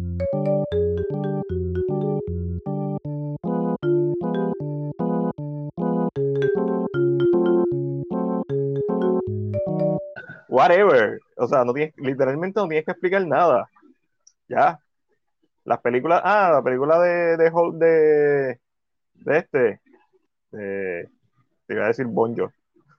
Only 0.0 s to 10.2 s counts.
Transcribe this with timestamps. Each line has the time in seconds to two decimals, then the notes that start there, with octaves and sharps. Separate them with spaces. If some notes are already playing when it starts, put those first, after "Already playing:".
Already playing: F2
0.20 C#5
0.33 D3 G3
0.46 D5
0.72 F2 G#4
0.98 G4
1.10 D3 G3
1.24 G4
1.49 F2 F#4
1.75 F#4
1.89 D3 G3
2.01 G#4
2.27 F2
2.66 D3 G3
3.05 D3
3.44 F3 G#3 B3
3.83 D3 F4
4.21 F3 G#3 B3
4.35 G4
4.60 D3
4.99 F3 G#3 B3
5.38 D3
5.78 F3 G#3 B3
6.16 C#3 G#4
6.36 G#4
6.42 G4
6.55 F#3 A3 C4
6.68 G4
6.94 C#3 F4
7.20 F4
7.33 F#3 A3 C4
7.46 F4
7.72 C#3
8.11 F#3 A3 C4
8.49 C#3 G#4
8.76 G#4
8.89 F#3 A3 C4
9.02 F#4
9.27 G#2
9.54 D5
9.67 D#3 F#3
9.80 D5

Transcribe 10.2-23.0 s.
whatever. O sea, no tienes, literalmente no tienes que explicar nada. Ya. Las películas, ah, la película de, de Hulk de, de este, de, te iba a decir Bonjo.